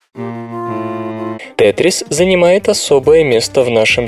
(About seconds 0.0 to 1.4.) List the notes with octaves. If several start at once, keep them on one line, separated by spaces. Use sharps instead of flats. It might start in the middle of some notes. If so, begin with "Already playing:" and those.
A#2 G4
F4
F4
A2
F4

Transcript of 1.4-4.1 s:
Тетрис занимает особое место в нашем